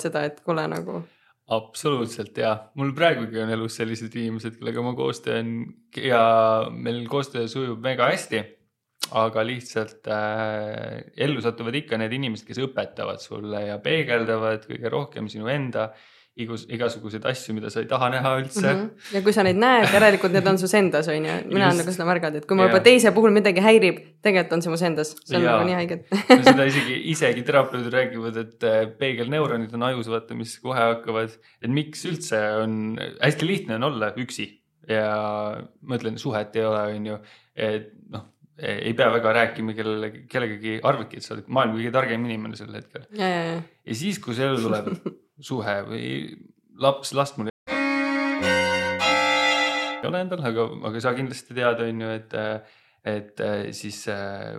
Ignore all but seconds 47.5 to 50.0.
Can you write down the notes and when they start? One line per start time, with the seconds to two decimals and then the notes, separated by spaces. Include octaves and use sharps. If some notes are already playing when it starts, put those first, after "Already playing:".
47.67 C#4 D#4
48.40 F#2 C#4 C5 F#5 A#5 G6
48.99 D4 C5 E5 F5 G#5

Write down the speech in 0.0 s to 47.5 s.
seda, et kuule nagu. Absoluutselt ja mul praegugi on elus sellised inimesed, kellega ma koos teen ja meil koostöö sujub väga hästi. aga lihtsalt äh, ellu satuvad ikka need inimesed, kes õpetavad sulle ja peegeldavad kõige rohkem sinu enda igus, igasuguseid asju, mida sa ei taha näha üldse mm. -hmm. ja kui sa neid näed, järelikult need on sus endas, on ju. mina olen nagu seda märganud, et kui ma juba teise puhul midagi häirib, tegelikult on see mus endas, see on Jaa. nagu nii haige. No seda isegi, isegi terapeudid räägivad, et äh, peegelneuronid on ajus, vaata, mis kohe hakkavad, et miks üldse on, hästi lihtne on olla üksi ja ma ütlen, suhet ei ole, on ju, et noh, ei pea väga rääkima kellelegi, kellegagi arvadki, et sa oled maailma kõige targem inimene sel hetkel. ja, ja, ja, ja siis, kui see ellu tuleb suhe või laps, last mul